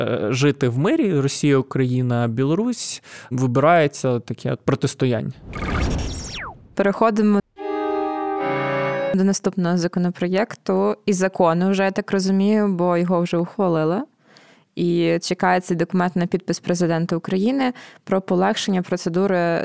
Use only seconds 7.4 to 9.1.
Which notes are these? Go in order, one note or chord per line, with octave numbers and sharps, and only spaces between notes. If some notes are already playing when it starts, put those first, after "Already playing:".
D#4 G4 G#4 G5
C#3 E3 G3 C#5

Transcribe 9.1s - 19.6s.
до наступного законопроєкту і закону, вже я так розумію, бо його вже ухвалили. І чекається документ на підпис президента України про полегшення процедури